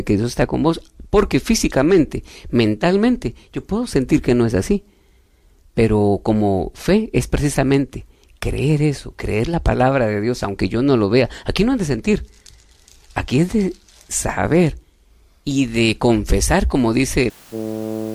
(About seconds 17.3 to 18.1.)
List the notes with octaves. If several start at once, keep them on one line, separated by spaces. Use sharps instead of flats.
A2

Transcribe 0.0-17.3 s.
que Dios está con vos, porque físicamente, mentalmente, yo puedo sentir que no es así, pero como fe es precisamente creer eso, creer la palabra de Dios, aunque yo no lo vea. Aquí no es de sentir, aquí es de saber y de confesar, como dice